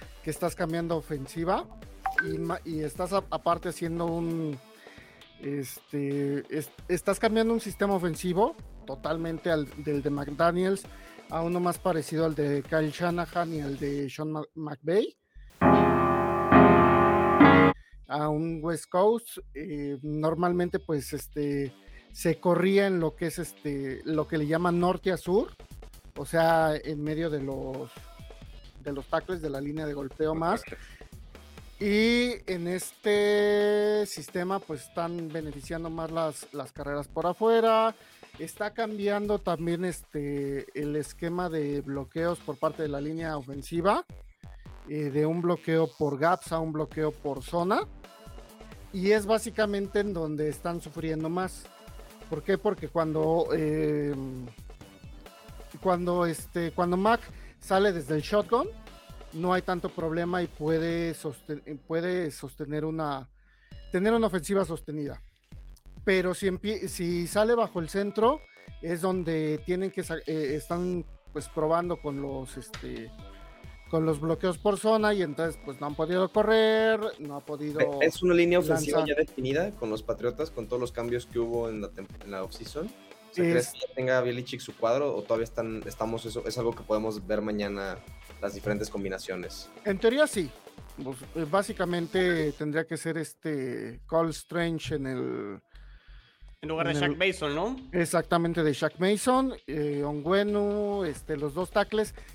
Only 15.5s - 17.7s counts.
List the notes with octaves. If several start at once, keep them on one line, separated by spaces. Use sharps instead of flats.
E2 C3 F3 G#3
E2 C3 F3 G#3
F#2 D#3 G#3 C#4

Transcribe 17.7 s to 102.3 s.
a un West Coast. Eh, normalmente, pues, este, se corría en lo que es este, lo que le llaman norte a sur, o sea, en medio de los de los tackles de la línea de golpeo más. Y en este sistema, pues están beneficiando más las, las carreras por afuera. Está cambiando también este el esquema de bloqueos por parte de la línea ofensiva. Eh, de un bloqueo por gaps a un bloqueo por zona. Y es básicamente en donde están sufriendo más. ¿Por qué? Porque cuando, eh, cuando, este, cuando Mac sale desde el shotgun, no hay tanto problema y puede, puede sostener una, tener una ofensiva sostenida. Pero si, si sale bajo el centro, es donde tienen que, eh, están pues probando con los, este, con los bloqueos por zona y entonces pues no han podido correr, no ha podido... ¿Es una línea ofensiva ya definida con los Patriotas, con todos los cambios que hubo en la, en la offseason? ¿Crees que ya tenga Belichick su cuadro o todavía están, estamos, eso es algo que podemos ver mañana, las diferentes combinaciones? En teoría sí. Pues, eh, básicamente tendría que ser este Call Strange en el... En lugar de Shaq Mason, ¿no? Exactamente, de Shaq Mason, eh, Onguenu, este, los dos tackles